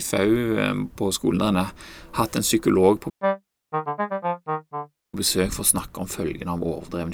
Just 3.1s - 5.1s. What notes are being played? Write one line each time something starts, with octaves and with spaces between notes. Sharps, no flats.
G3
D#3
D3
G#3
G3
F3
D#3
D3